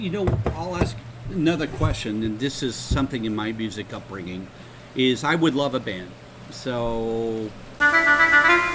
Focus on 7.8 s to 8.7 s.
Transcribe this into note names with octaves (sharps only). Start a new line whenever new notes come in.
D4
E4
D4
E4
D4
E4
F4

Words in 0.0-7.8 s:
you know, I'll ask another question, and this is something in my music upbringing, is I would love a band. So